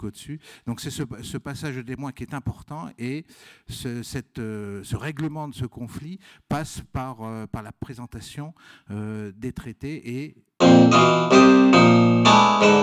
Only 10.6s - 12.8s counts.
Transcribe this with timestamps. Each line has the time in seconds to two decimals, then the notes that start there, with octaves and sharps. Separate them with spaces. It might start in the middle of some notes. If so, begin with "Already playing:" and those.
10.61 F2 A#2 C4
10.92 B2 E3 F4 D#5
11.31 C2 C3 G4 C5 C6 D#6
11.73 A#2 F3 D#4
12.25 G#3 A3 B3 D4 E4 G#4
12.61 G#2 D3 B4 E5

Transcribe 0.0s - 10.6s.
au-dessus. Donc c'est ce, ce, passage de témoin qui est important et ce, cette, ce règlement de ce conflit passe par, par la présentation des traités et